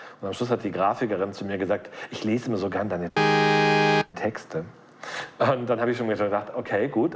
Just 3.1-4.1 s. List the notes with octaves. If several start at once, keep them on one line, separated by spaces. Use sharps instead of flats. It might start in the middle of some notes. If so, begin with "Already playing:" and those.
D#3 G#3 G4 G#4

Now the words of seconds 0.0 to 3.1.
Und am Schluss hat die Grafikerin zu mir gesagt, ich lese immer so gern deine